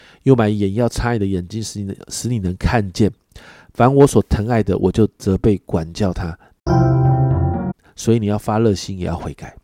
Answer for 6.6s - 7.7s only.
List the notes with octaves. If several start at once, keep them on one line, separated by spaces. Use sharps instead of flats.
C2 C3 F3 E4 F4 G5
D#2
C#3
F2 C#3
F#3 A#3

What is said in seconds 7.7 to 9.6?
所以你要发热心，也要悔改。